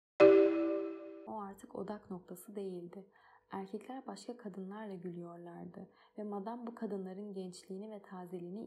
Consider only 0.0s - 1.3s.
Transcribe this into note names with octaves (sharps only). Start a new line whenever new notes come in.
E4 G4 D5